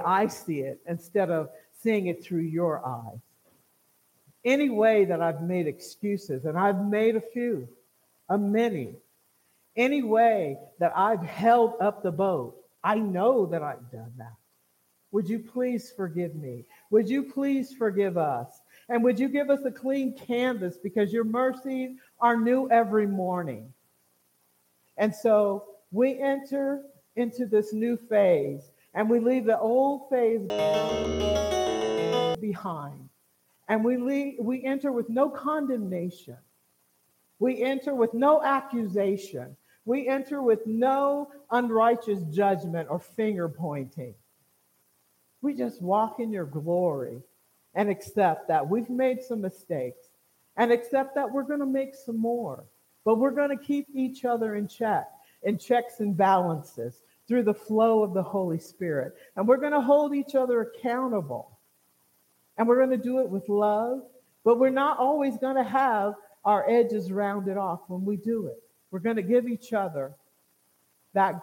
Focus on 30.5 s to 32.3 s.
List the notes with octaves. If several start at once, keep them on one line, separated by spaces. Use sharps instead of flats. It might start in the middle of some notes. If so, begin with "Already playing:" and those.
Already playing: G#2
D#3
A3
D#2
D#2
G#3
C#4
F#4
A2
A2
E3
B3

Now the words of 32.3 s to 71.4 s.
behind. And we, we enter with no condemnation. We enter with no accusation. We enter with no unrighteous judgment or finger pointing. We just walk in your glory and accept that we've made some mistakes and accept that we're going to make some more. But we're going to keep each other in check, in checks and balances through the flow of the Holy Spirit. And we're going to hold each other accountable. And we're going to do it with love, but we're not always going to have our edges rounded off when we do it. We're going to give each other that